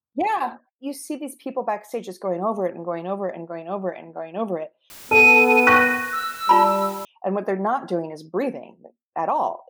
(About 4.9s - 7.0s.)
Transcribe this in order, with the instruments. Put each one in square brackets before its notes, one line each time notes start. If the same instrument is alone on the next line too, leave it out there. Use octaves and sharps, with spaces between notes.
[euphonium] B3 [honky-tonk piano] A4 [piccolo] D#7
[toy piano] C#6 [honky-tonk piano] F#6 A#6
[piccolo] E6
[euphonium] G3 [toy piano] F4 A5 B5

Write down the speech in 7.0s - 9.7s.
And what they're not doing is breathing at all.